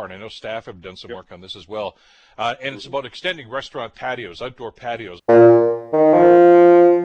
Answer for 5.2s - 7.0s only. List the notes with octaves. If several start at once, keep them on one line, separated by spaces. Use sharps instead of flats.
A#2
D#3
F3